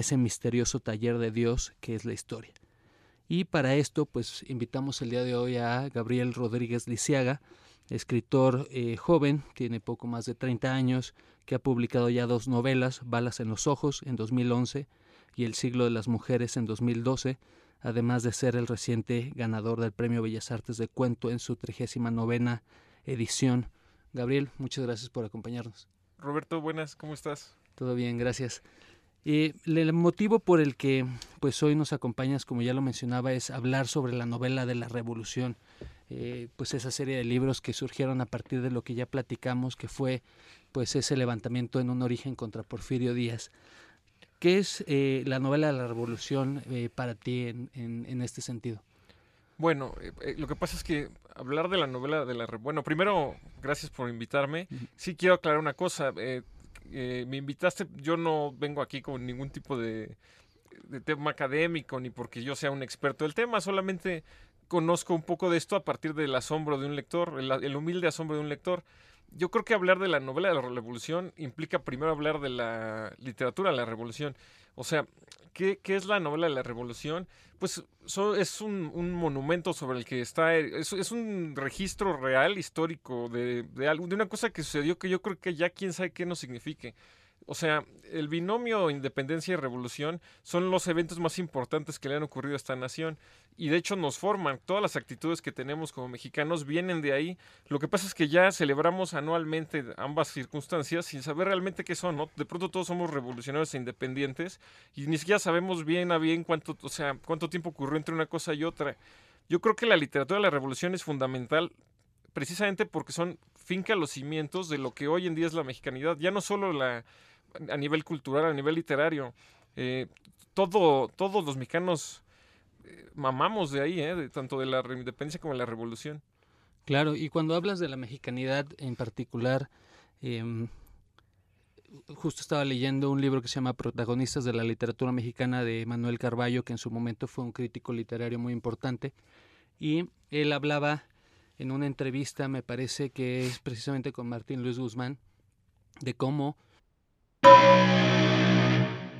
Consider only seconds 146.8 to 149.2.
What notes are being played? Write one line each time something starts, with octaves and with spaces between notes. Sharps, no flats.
B1 D#4 C#5 B5